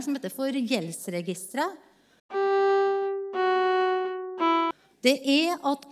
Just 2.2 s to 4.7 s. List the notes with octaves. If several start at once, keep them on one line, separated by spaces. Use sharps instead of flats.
G4
F#4
E4